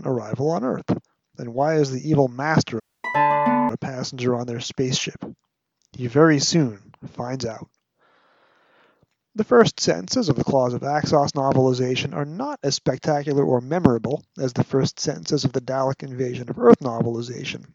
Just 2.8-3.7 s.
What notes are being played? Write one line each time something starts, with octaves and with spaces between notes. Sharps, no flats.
B5
D3 A5
D4
B3